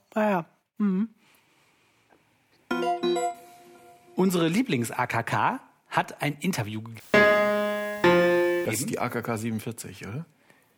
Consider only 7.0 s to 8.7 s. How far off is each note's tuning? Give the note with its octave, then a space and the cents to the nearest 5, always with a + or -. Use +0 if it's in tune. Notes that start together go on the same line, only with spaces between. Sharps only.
G#3 +0
F3 +5